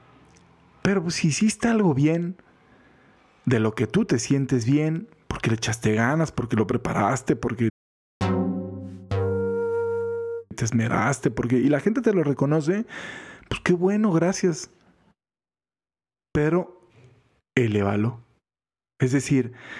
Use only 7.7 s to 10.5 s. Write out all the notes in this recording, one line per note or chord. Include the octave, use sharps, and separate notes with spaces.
G2 F#3 C4
G2 A#4